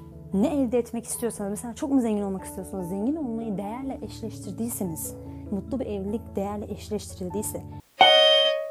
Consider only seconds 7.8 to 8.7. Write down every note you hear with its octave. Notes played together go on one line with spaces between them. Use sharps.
C#5 D#5 F#5 G7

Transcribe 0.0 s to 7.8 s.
ne elde etmek istiyorsanız, mesela çok mu zengin olmak istiyorsanız, zengin olmayı değerle eşleştirdiyseniz, mutlu bir evlilik değerle eşleştirildiyse,